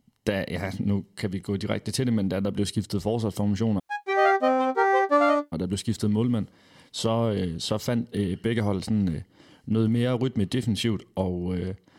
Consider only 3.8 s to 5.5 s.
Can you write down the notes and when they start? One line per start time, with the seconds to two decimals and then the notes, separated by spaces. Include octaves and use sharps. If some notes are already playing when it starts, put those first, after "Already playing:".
3.90 G#5
4.08 G4 G5
4.17 D#5
4.25 F5
4.42 C4 D#5
4.59 C5
4.76 G4 A#4
4.94 C5
5.11 D4 D5
5.21 F5
5.28 D#5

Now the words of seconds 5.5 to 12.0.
og der blev skiftet målmand, så, øh, så fandt øh, begge hold sådan øh, noget mere rytme defensivt, og øh,